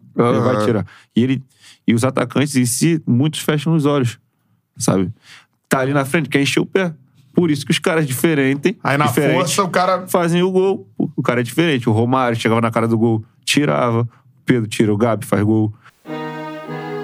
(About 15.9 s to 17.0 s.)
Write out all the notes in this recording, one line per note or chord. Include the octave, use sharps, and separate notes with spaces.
D#3 B3 D#4
D#3 B3 G#4